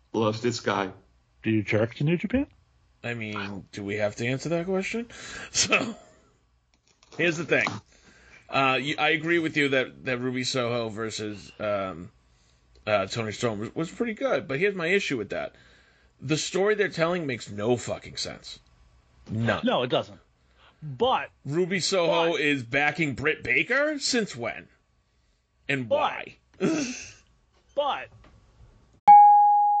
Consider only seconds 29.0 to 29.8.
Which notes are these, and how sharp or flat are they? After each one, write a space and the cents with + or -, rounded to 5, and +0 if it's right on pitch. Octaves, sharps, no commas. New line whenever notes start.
G#5 -10